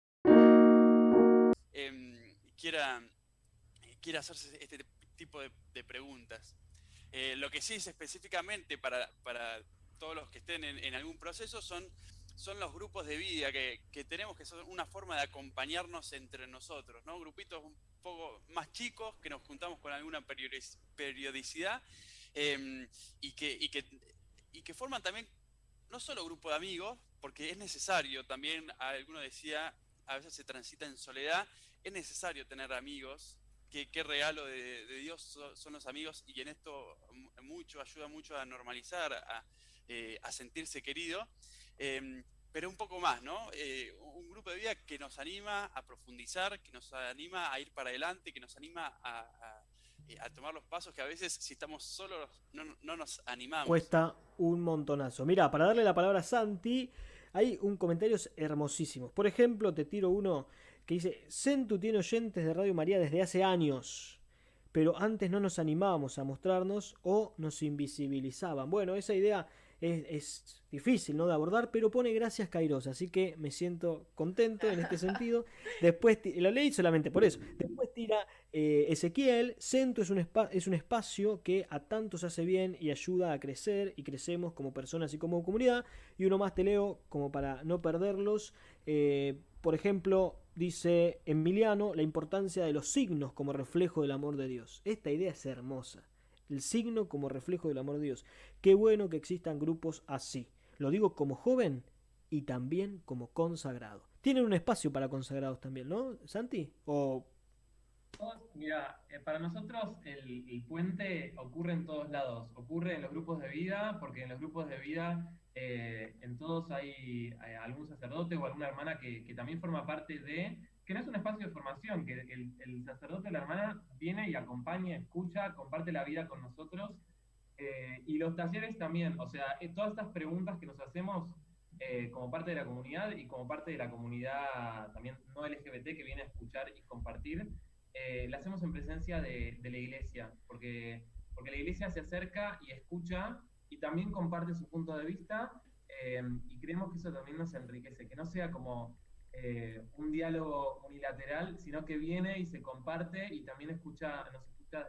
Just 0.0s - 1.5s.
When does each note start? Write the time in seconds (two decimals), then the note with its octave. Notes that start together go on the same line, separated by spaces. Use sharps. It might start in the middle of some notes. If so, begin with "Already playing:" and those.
0.25 A#3 D#4 F#4
1.11 A#3 D#4 F#4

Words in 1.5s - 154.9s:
em, quiera, quiera hacerse este tipo de, de preguntas. Eh, lo que sí es específicamente para, para todos los que estén en, en algún proceso son, son los grupos de vida que, que tenemos, que son una forma de acompañarnos entre nosotros, ¿no? Grupitos un poco más chicos que nos juntamos con alguna periodic- periodicidad eh, y, que, y, que, y que forman también no solo grupo de amigos, porque es necesario, también alguno decía, a veces se transita en soledad, es necesario tener amigos, qué, regalo de, Dios so- son los amigos y en esto mu- mucho, ayuda mucho a normalizar, a, eh, sentirse querido, eh, pero un poco más, ¿no? Eh, un grupo de vida que nos anima a profundizar, que nos anima a ir para adelante, que nos anima a, eh, tomar los pasos que a veces si estamos solos no, no nos animamos. Cuesta un montonazo. Mira, para darle la palabra a Santi, hay un comentarios hermosísimos. Por ejemplo, te tiro uno que dice: Centu tiene oyentes de Radio María desde hace años, pero antes no nos animábamos a mostrarnos o nos invisibilizaban. Bueno, esa idea es, es difícil ¿no? de abordar, pero pone gracias Kairos, así que me siento contento en este sentido. Después, lo leí solamente por eso. Después tira eh, Ezequiel, Centu es un, es un espacio que a tantos hace bien y ayuda a crecer y crecemos como personas y como comunidad. Y uno más te leo como para no perderlos. Eh, por ejemplo, dice Emiliano, la importancia de los signos como reflejo del amor de Dios. Esta idea es hermosa. El signo como reflejo del amor de Dios. Qué bueno que existan grupos así. Lo digo como joven y también como consagrado. Tienen un espacio para consagrados también, ¿no, Santi? O Mira, eh, para nosotros el, el puente ocurre en todos lados. Ocurre en los grupos de vida, porque en los grupos de vida, eh, en todos hay, hay algún sacerdote o alguna hermana que, que también forma parte de, que no es un espacio de formación, que el, el sacerdote o la hermana viene y acompaña, escucha, comparte la vida con nosotros. eh, y los talleres también, o sea, eh, todas estas preguntas que nos hacemos eh, como parte de la comunidad y como parte de la comunidad también no LGBT que viene a escuchar y compartir, eh, hacemos en presencia de, de la iglesia, porque, porque la iglesia se acerca y escucha y también comparte su punto de vista eh, y creemos que eso también nos enriquece, que no sea como eh, un diálogo unilateral, sino que viene y se comparte y también escucha, nos escucha